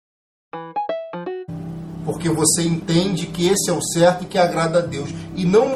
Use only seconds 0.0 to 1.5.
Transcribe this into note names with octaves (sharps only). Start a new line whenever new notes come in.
E3
G#5
E5
F3
F#4